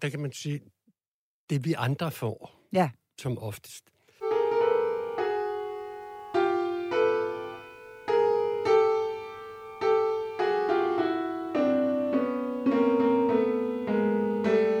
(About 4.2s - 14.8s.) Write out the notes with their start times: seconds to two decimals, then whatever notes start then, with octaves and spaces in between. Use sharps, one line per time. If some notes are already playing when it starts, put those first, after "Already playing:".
Already playing: G4 A4
4.31 G#4 A#4
4.51 A#4
4.60 A4 B4
5.18 F#4 G#4
6.34 F4 G4
6.91 A4 B4
8.08 G#4 A#4
8.65 G4 A4
9.81 G4 A4
10.39 F#4 G#4
10.69 F4 G4
10.98 E4 F#4
11.55 C4 D4
12.13 B3 C#4
12.66 C#4
12.71 A#3 C4
12.99 A#3 C4
13.29 A3 B3
13.87 G#3 A#3
14.44 G3 A3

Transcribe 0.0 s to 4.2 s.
Der kan man sige, det vi andre får, ja. som oftest,